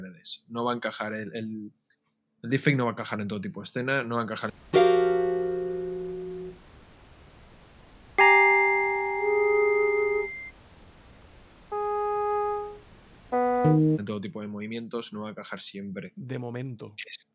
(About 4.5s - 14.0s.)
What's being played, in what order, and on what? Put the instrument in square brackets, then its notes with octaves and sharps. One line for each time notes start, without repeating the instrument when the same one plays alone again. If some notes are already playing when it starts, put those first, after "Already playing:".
[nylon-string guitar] F3 F#4 G4 A#4 D#5 F5
[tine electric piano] G4 G#5 A#5 [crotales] C7
[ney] G#4
[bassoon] G#4
B3
[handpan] D#3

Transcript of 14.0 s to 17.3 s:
en todo tipo de movimientos, no va a encajar siempre. De momento.